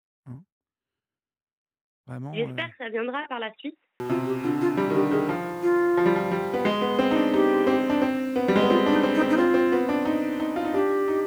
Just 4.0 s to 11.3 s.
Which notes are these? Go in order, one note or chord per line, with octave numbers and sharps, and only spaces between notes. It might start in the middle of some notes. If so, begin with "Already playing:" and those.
Already playing: B2
C3 F4
G4
D3 F4
F4
G3 G4
D#3
D3 G4
D#3 G#4
F3
F4
F3
G3
F3
G3
B3
G#3
B3
C4
D#4
D4
D#4 G4
C4
D4
C4
B3
G3
G#3
B3
C4 F4
D4
D#4
C4
D#4
C4
D#4
C4 F4
C4
B3
D4
D#4
D#4
F4
D#4
D4 G4
D#4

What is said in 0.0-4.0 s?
Hein. Vraiment. J'espère que ça viendra par la suite,